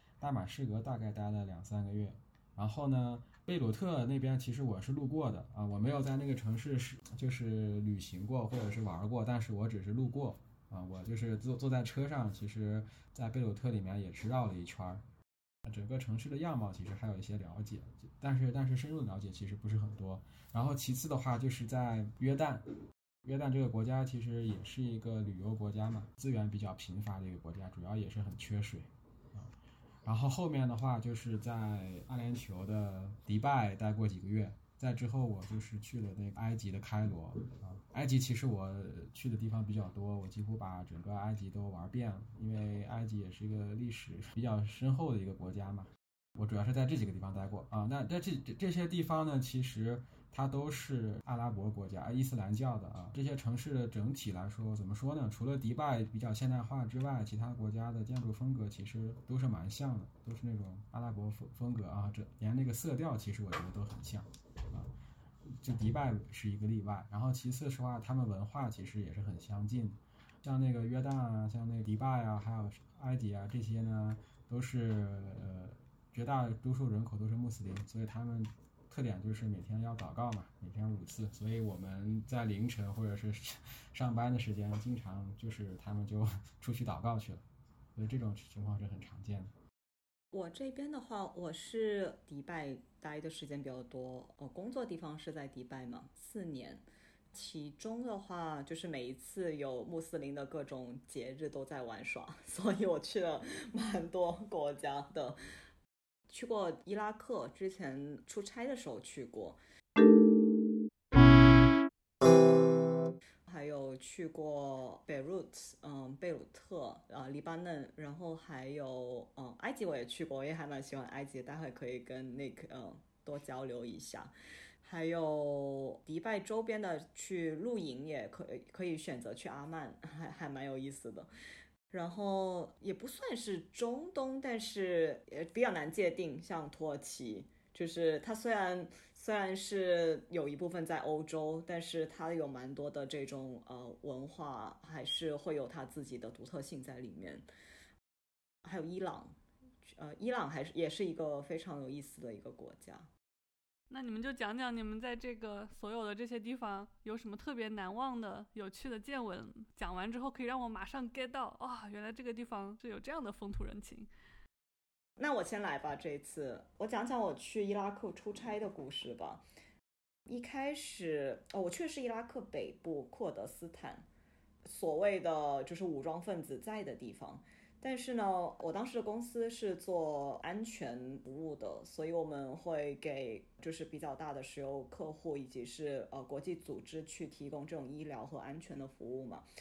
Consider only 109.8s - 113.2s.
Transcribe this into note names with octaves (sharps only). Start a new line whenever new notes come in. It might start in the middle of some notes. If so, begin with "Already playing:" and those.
A3 D4 D#4 G4 A4 A#4
A1 B2 C#4 E4
C3 E3